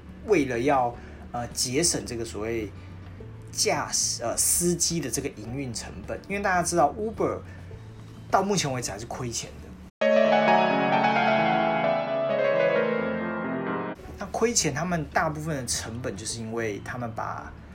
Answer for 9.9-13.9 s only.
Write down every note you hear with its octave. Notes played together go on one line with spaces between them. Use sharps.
A3 C#5 D#5
D5 E5
D#2
F#5 G#5
F#3 G#5 A#5
C#3
A3 G5 A5
F#5 G#5
C#2 F5 G5
E5 F#5
E3
C#3
B3 D5 E5
C#3
G#3 C#5 D#5
C5
B4 C#5
E3
B4 C#5
C#5
A3 A#4 C5
F2
F3
C3
G#2